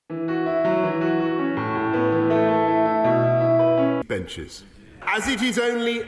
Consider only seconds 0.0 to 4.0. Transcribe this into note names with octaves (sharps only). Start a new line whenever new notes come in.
E3
F#4
E4
F#3
E3
F#4
F#4
C#4
A2
A2
B3
E3
A3
A3
E4
E4
B2
E4
E4
B4
C#4